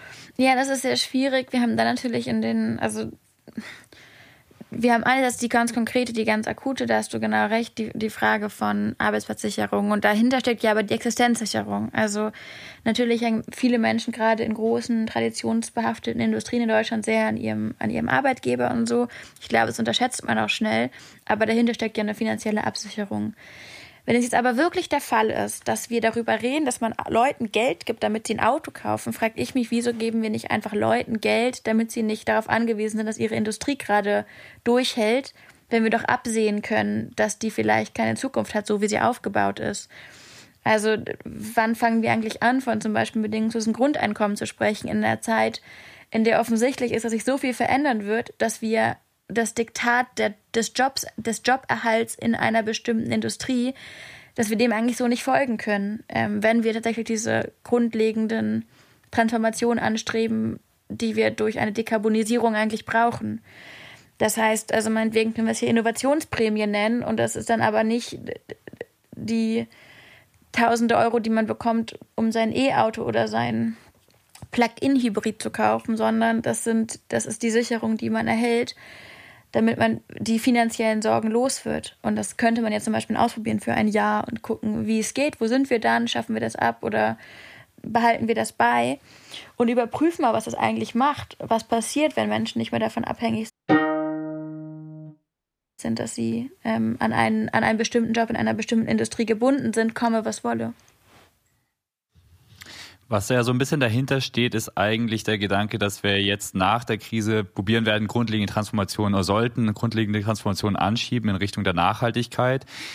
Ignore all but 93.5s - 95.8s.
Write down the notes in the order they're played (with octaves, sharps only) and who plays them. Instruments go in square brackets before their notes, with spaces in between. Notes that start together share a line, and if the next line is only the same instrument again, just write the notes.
[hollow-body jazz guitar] D#3 D#4 A#4 D#5